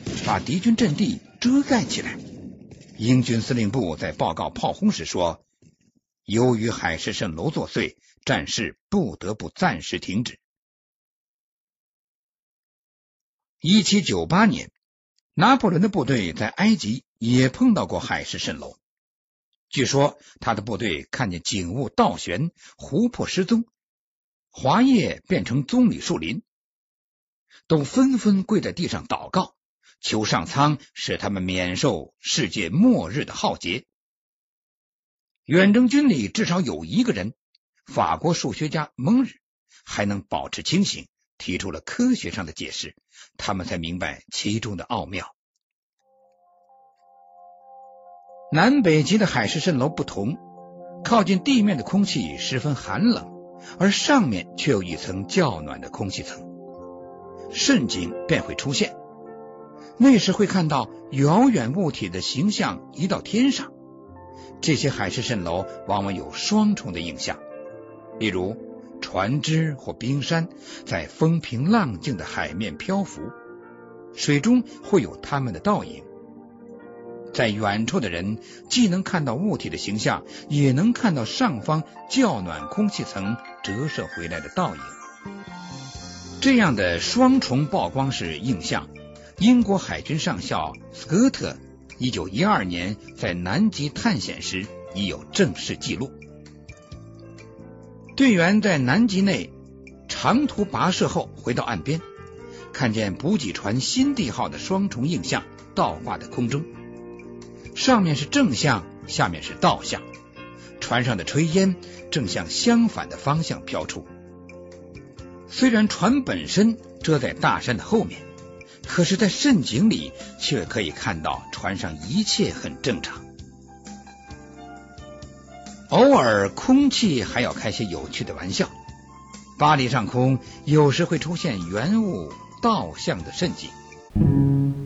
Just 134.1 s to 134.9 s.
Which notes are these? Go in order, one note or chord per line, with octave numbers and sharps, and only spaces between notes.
G#2
E3
C#3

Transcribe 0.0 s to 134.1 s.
把敌军阵地遮盖起来。英军司令部在报告炮轰时说。由于海市蜃楼作祟，战事不得不暂时停止。一七九八年，拿破仑的部队在埃及也碰到过海市蜃楼。据说他的部队看见景物倒悬，湖泊失踪，华叶变成棕榈树林，都纷纷跪在地上祷告，求上苍使他们免受世界末日的浩劫。远征军里至少有一个人，法国数学家蒙日还能保持清醒，提出了科学上的解释，他们才明白其中的奥妙。南北极的海市蜃楼不同，靠近地面的空气十分寒冷，而上面却有一层较暖的空气层，瞬景便会出现。那时会看到遥远物体的形象移到天上。这些海市蜃楼往往有双重的印象，例如船只或冰山在风平浪静的海面漂浮，水中会有它们的倒影。在远处的人既能看到物体的形象，也能看到上方较暖空气层折射回来的倒影。这样的双重曝光式映像，英国海军上校斯科特。一九一二年，在南极探险时已有正式记录。队员在南极内长途跋涉后回到岸边，看见补给船“新地号”的双重映像倒挂在空中，上面是正向，下面是倒向，船上的炊烟正向相反的方向飘出。虽然船本身遮在大山的后面。可是，在蜃景里却可以看到船上一切很正常。偶尔，空气还要开些有趣的玩笑。巴黎上空有时会出现圆物倒向的蜃景，